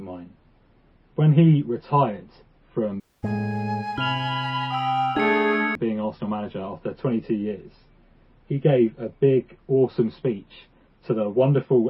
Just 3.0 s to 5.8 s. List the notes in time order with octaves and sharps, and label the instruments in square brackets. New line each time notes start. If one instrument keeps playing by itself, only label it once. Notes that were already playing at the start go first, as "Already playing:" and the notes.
[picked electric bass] A2 G#3 [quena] G#5
[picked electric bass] C3 [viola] B5 [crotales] F6 F7
[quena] G5 [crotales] D#6 E6
[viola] A3 [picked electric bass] D4 [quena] G#4 [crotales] G#6 C#7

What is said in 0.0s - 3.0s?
mine. When he retired from